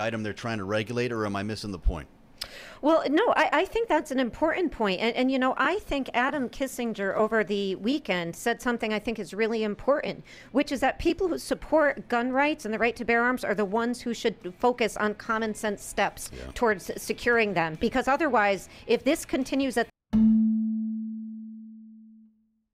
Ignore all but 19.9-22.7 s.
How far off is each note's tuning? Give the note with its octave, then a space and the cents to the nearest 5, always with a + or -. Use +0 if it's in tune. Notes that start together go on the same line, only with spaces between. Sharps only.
A3 +0 C4 -45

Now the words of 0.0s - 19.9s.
item they're trying to regulate, or am I missing the point? Well, no, I, I, think that's an important point. And, and, you know, I think Adam Kinzinger over the weekend said something I think is really important, which is that people who support gun rights and the right to bear arms are the ones who should focus on common sense steps yeah. towards securing them. Because otherwise, if this continues at